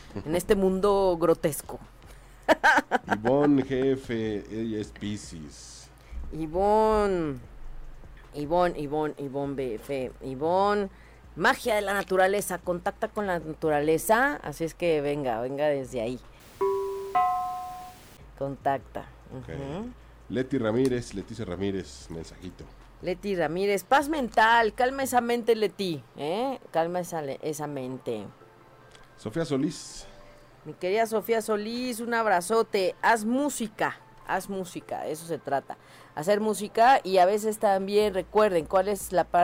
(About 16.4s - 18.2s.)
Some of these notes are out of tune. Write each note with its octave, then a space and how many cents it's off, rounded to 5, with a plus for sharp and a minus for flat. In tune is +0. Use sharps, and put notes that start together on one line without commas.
G4 +0 B5 +0
F#5 -20 C6 +0 E6 -40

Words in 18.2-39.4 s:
contacta. Leti Ramírez, Leticia Ramírez, mensajito. Leti Ramírez, paz mental, calma esa mente, Leti, ¿eh? Calma esa, esa mente. Sofía Solís. Mi querida Sofía Solís, un abrazote. Haz música, haz música, eso se trata. Hacer música y a veces también recuerden cuál es la,